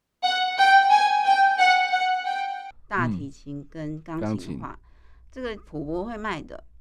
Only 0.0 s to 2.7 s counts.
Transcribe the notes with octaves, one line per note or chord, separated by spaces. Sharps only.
F#5
G5
G#5
G5
F#5
F#5
G5